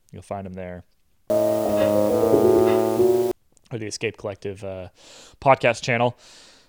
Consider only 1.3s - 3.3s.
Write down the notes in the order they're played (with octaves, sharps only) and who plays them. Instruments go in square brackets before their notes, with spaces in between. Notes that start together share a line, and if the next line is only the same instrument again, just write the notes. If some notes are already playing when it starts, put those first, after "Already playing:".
Already playing: [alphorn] A2 [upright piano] D#5
[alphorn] G#2 [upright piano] D#5
[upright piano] C#5
C5
[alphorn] A2 [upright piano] B4
[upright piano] A#4
G#4
F#4
F#4
[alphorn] A#2 [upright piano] F#4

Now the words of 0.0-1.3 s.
You'll find them there